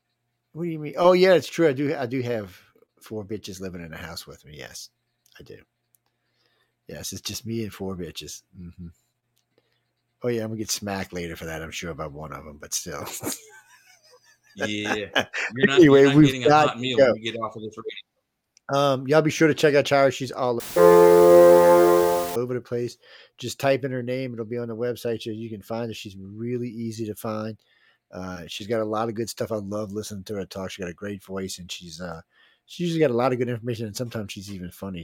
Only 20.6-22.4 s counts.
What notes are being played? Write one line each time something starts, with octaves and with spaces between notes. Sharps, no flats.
F2 F3